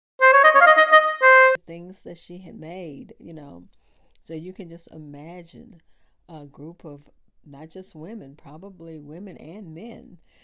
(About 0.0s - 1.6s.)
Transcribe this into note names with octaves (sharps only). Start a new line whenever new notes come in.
C5
C#5
D#5
C#5
F5
D#5
D#5
D#5
C5